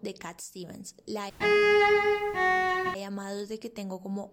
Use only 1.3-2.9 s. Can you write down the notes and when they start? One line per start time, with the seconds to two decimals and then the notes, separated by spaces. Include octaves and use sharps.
1.41 G#4
2.35 F#4